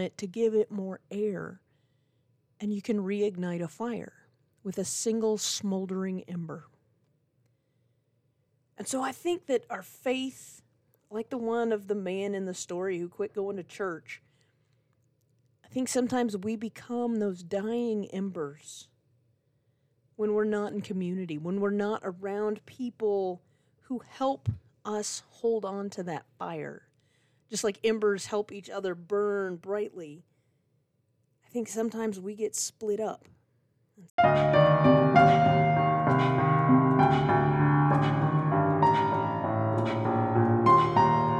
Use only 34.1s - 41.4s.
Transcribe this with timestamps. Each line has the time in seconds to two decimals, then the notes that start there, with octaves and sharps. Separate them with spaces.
34.18 F5
34.24 D2 D#5
34.53 D#3 D5
34.84 C3 D5
35.15 D#2 F5
35.46 D#2
35.76 D#3
36.07 C2
36.38 D#3
36.69 C3
36.99 D2 G5
37.29 D2
37.59 D3
37.91 A1
38.22 D#3
38.51 G2
38.82 A1 A#5
39.12 A1
39.44 A2
39.73 A#1
40.05 A#1
40.35 A#2
40.66 D#2 C6
40.96 D#2 A#5